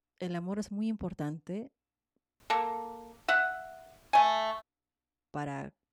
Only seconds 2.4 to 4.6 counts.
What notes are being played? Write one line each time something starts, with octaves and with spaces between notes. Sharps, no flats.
A#3 A4
E5 F#5
A3 G#5